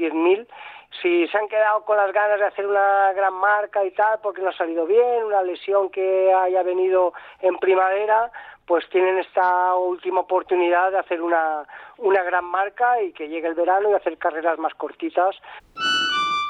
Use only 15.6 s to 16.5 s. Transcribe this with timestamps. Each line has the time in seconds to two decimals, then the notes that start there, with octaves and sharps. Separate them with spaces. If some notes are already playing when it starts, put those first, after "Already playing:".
15.78 E6 F#6
16.12 D6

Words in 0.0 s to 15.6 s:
10.000. Si se han quedado con las ganas de hacer una gran marca y tal, porque no ha salido bien, una lesión que haya venido en primavera, pues tienen esta última oportunidad de hacer una, una gran marca y que llegue el verano y hacer carreras más cortitas